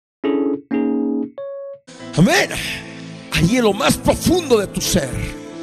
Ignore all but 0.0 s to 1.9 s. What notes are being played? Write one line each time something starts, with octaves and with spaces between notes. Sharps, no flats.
C#4 D4 E4 G#4 A4
A#3 C#4 D#4 G#4
C#5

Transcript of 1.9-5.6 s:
Amén. Ahí en lo más profundo de tu ser